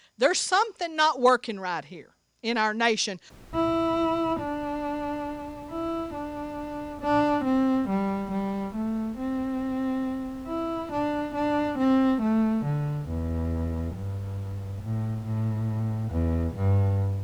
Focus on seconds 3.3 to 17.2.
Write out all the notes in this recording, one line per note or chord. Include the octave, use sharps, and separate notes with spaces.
E4
D4
E4
D4
D4
C4
G3
G3
A3
C4
E4
D4
D4
C4
A3
D3
E2
G2
A2
A2
E2
G2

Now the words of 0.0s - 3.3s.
There's something not working right here in our nation.